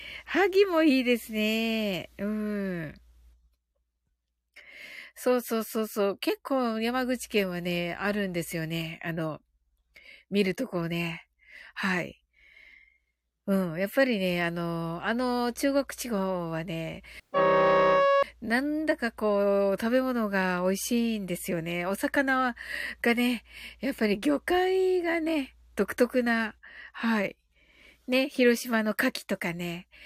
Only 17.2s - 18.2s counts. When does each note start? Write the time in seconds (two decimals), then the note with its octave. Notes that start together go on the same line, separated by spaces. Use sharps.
17.35 E3 G3 C4 D#4 C#5